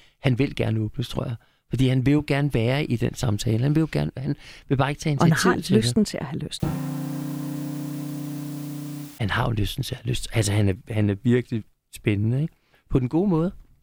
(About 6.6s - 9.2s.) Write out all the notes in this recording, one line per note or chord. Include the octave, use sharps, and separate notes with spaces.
D3 F3 C4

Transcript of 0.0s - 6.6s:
han vil gerne åbnes, tror jeg. Fordi han vil jo gerne være i den samtale. Han vil jo gerne, han vil bare ikke tage initiativ til Og han har lysten det. til at have lyst.